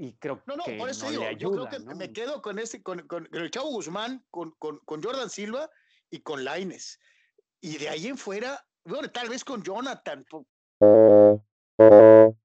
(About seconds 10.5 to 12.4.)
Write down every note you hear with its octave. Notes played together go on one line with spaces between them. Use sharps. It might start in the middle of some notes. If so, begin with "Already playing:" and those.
G#2
A2
G#2
A2
G#2
A2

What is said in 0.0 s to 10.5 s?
creo no, no, que por eso digo, yo creo que me quedo con ese, con, el Chavo Guzmán, con, Jordan Silva y con Laines. Y de ahí en fuera, bueno, tal vez con Jonathan,